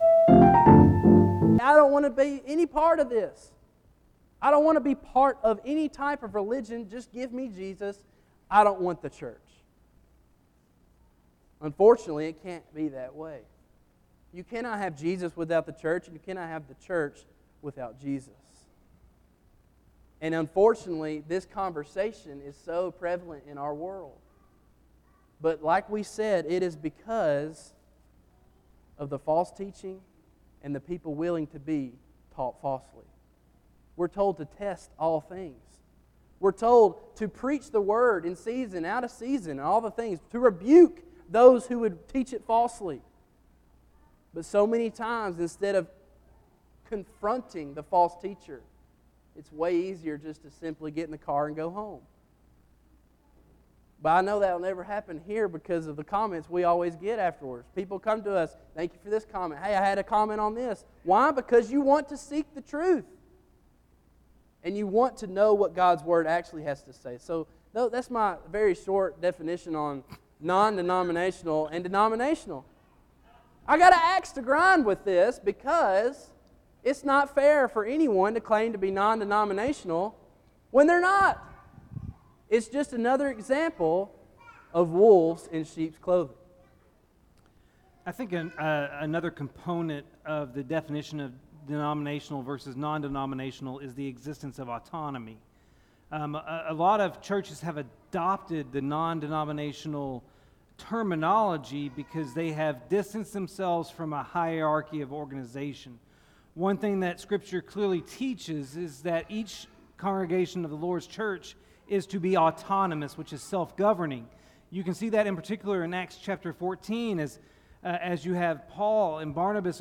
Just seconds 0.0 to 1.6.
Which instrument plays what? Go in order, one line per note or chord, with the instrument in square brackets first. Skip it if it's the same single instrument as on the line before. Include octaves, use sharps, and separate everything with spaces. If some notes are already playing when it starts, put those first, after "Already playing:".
Already playing: [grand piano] E5
D2 C3 F3 F5
G5
A#5
G1 F2 D3 F3 A3 A5
G2 F3 A3
A2 E3 A3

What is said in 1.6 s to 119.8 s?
I don't want to be any part of this. I don't want to be part of any type of religion. Just give me Jesus. I don't want the church. Unfortunately, it can't be that way. You cannot have Jesus without the church, and you cannot have the church without Jesus. And unfortunately, this conversation is so prevalent in our world. But like we said, it is because of the false teaching and the people willing to be taught falsely. We're told to test all things. We're told to preach the word in season, out of season, and all the things, to rebuke those who would teach it falsely. But so many times, instead of confronting the false teacher, it's way easier just to simply get in the car and go home. But I know that'll never happen here because of the comments we always get afterwards. People come to us, thank you for this comment. Hey, I had a comment on this. Why? Because you want to seek the truth. And you want to know what God's Word actually has to say. So that's my very short definition on non denominational and denominational. I got to axe to grind with this because it's not fair for anyone to claim to be non denominational when they're not. It's just another example of wolves in sheep's clothing. I think an, uh, another component of the definition of denominational versus non denominational is the existence of autonomy. Um, a, a, lot of churches have adopted the non denominational terminology because they have distanced themselves from a hierarchy of organization. One thing that Scripture clearly teaches is that each congregation of the Lord's church is to be autonomous, which is self governing. You can see that in particular in Acts chapter 14 as, uh, as you have Paul and Barnabas